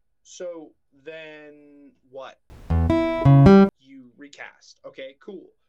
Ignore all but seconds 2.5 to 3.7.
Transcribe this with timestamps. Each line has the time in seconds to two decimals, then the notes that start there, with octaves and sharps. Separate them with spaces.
2.70 E2
2.90 E4
3.25 C#3
3.46 G3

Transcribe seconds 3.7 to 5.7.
You recast. Okay, cool.